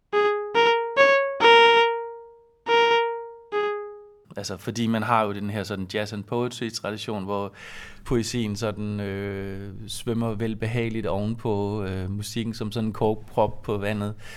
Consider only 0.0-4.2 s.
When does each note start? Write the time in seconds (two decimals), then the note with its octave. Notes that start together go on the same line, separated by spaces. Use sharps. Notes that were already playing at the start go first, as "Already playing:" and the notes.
0.13 G#4
0.55 A#4
0.98 C#5
1.41 A#4
2.68 A#4
3.53 G#4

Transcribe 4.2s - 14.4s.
Altså, fordi man har jo den her sådan jazz and poetry tradition, hvor poesien sådan øh, svømmer velbehageligt ovenpå øh, musikken som sådan en korkprop på vandet,